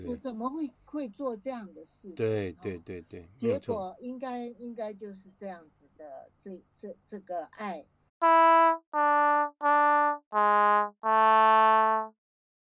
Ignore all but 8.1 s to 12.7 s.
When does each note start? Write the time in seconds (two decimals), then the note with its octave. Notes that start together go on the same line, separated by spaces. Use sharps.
8.23 E4
8.94 D4
9.63 D4
10.34 G#3
11.05 A3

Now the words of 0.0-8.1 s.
天主怎么会会做这样的事情？对对对对，结果应该应该就是这样子的，这这这个爱。